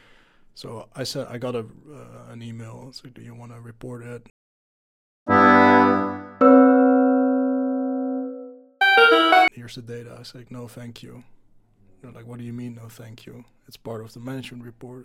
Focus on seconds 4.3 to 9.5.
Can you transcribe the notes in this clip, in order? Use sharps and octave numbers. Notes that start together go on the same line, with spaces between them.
G2 B3 D4 E4
C4 B4 C#5 E6
G5
A#4
E4
F#5